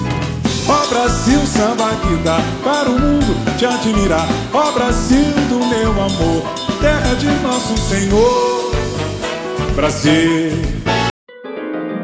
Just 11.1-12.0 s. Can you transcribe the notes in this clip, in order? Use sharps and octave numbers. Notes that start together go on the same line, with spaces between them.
B4
C4 G#4 A4 D5
D#4 F4 F#4 B4 C5 D#5
D#2 F3 F4 G4 D#5 F5
F3 G3 G#3 G4 D#5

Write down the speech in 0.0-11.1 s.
Ó Brasil, samba que dá para o mundo te admirar. Ó Brasil do meu amor, terra de nosso Senhor. Brasil,